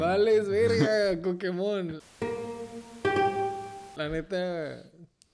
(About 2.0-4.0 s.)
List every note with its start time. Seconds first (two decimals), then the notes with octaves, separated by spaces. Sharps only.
2.22 A#3
3.05 G4
3.16 G4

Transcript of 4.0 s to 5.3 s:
La neta.